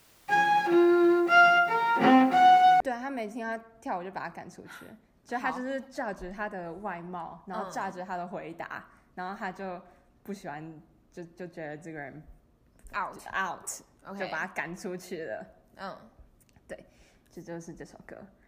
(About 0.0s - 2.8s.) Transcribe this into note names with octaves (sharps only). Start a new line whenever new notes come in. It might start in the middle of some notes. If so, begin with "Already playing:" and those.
G#5
F4
F5
A#4
C4
F#5